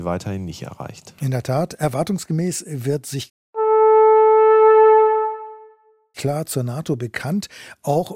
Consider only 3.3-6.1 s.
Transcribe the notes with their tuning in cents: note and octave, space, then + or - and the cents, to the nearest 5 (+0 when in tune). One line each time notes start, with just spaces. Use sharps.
A4 -15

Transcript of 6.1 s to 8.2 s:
klar zur NATO bekannt, auch